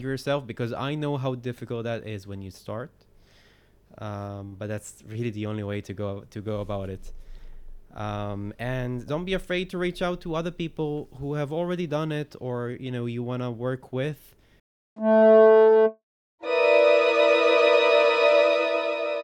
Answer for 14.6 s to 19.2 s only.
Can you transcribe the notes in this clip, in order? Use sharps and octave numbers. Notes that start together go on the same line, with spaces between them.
A3
E4 A#4 B4 D5 E5 D#6